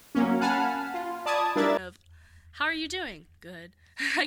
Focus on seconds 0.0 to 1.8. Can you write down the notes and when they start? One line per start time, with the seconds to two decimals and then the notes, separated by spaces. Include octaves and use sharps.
0.15 F#3 A#3 C#4
0.40 F5 F#5 G#5 A5 B5 F6
0.94 F4
1.26 D5 A5 B5 D#6 G#6
1.56 G3 D4 E4 A#4 E5 A6